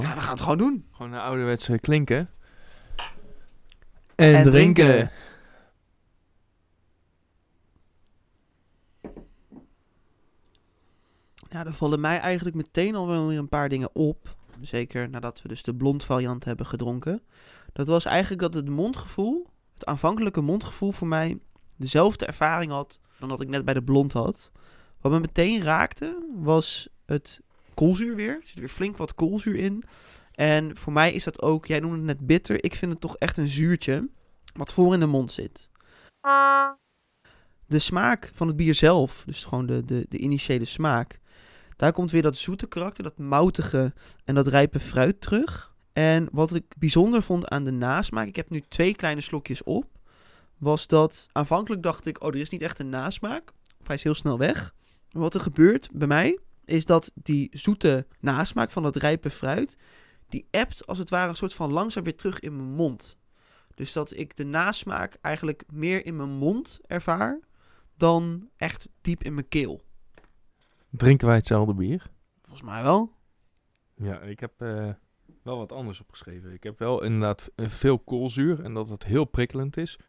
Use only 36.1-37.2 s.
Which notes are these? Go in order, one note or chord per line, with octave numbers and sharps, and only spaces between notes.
C#4